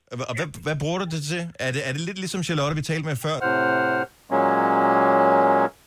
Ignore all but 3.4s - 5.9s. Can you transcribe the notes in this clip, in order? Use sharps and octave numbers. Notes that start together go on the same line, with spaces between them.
A2 C3 C5 F#5 F6
A#2 F#3 G#3 A#3 C#4